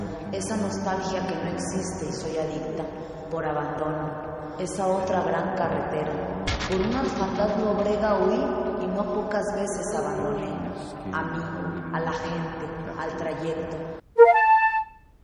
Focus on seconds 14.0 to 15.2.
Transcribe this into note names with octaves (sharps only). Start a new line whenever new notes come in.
A#4
F5
A5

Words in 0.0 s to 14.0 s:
esa nostalgia que no existe y soy adicta, por abandono, esa otra gran carretera. Por una orfandad lobrega huí y no pocas veces abandoné. A mí, a la gente, al trayecto.